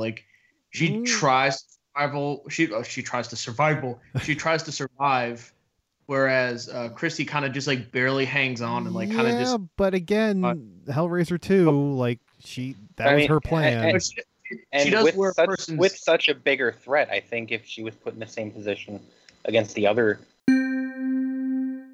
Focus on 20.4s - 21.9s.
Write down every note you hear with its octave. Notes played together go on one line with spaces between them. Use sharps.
C4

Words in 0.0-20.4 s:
Like she Mm. tries to survival. She oh, she tries to survival. She tries to survive. Whereas uh, Christy kind of just like barely hangs on and like kind of yeah, just but again Uh, hellraiser 2 like she that I was mean, her plan. and- But she, And she does with wear such, person's with such a bigger threat, I think if she was put in the same position against the other